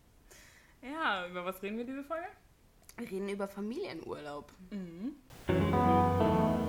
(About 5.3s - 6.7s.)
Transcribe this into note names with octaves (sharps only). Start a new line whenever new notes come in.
F#2 E3 F#3
G#3
B3
F#2 E3
E2 D#3 A3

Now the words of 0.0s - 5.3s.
Ja, über was reden wir diese Folge? Wir reden über Familienurlaub. Mhm.